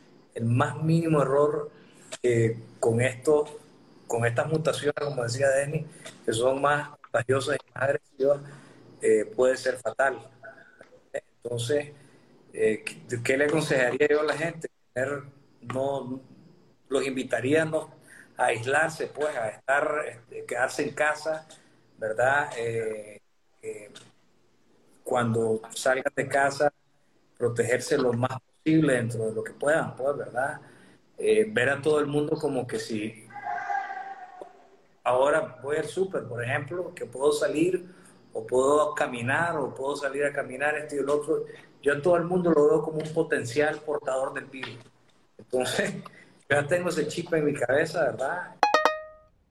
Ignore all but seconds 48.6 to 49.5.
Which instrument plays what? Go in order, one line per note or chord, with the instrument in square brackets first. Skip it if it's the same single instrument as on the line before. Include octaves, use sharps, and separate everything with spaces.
[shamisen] G#5
D#5
D#5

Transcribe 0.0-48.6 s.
el más mínimo error eh, con esto, con estas mutaciones, como decía Denis, que son más contagiosas y más agresivas, eh, puede ser fatal. Entonces, eh, ¿qué le aconsejaría yo a la gente? no, los invitaría a aislarse, pues, a estar, este, quedarse en casa, ¿verdad? cuando salgan de casa, protegerse lo más dentro de lo que puedan, pues, ¿verdad? Eh, ver a todo el mundo como que si ahora voy al súper, por ejemplo, que puedo salir o puedo caminar o puedo salir a caminar este y el otro, yo a todo el mundo lo veo como un potencial portador del virus. Entonces, ya tengo ese chip en mi cabeza, ¿verdad?